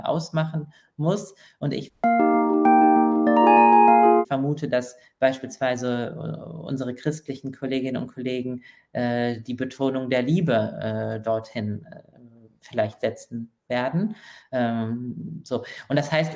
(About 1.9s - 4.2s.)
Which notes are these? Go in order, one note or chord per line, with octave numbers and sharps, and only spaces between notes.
A#3 F5
D#4 G4
A#3
D#4 G4
A#3 G5
D#4 G4
A#3
D#4 G4
A#3 D5
A#5
F4 G#4 G#5
A#3 A#5
F4 G#4 G#5
A#3 F5
F4 G#4